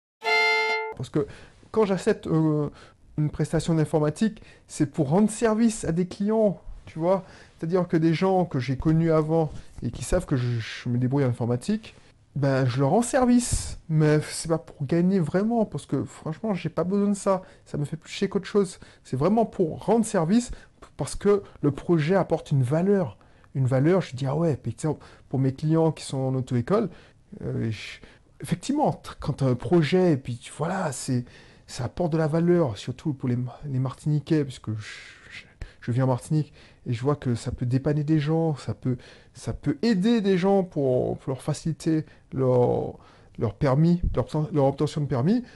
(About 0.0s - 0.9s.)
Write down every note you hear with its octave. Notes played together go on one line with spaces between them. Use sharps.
A4 F5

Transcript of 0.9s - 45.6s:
Parce que quand j'accepte euh, une prestation d'informatique, c'est pour rendre service à des clients, tu vois. C'est-à-dire que des gens que j'ai connus avant et qui savent que je, me débrouille en informatique, ben je leur rends service. Mais c'est pas pour gagner vraiment, parce que franchement, j'ai pas besoin de ça. Ça me fait plus chier qu'autre chose. C'est vraiment pour rendre service, parce que le projet apporte une valeur. Une valeur, je dis, ah ouais, pour mes clients qui sont en auto-école, euh, effectivement, quand as un projet, et puis voilà, c'est ça apporte de la valeur, surtout pour les, Martiniquais, puisque je, je, viens en Martinique et je vois que ça peut dépanner des gens, ça peut, aider des gens pour, leur faciliter leur, leur permis, leur, obtention de permis.